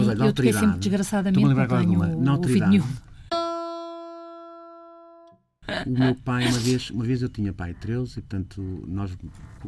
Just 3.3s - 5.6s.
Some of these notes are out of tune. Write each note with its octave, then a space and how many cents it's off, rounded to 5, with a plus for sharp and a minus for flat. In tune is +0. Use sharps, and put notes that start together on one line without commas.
E4 +35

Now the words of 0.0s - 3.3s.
Não, eu toquei sempre desgraçadamente, não tenho ouvido nenhum.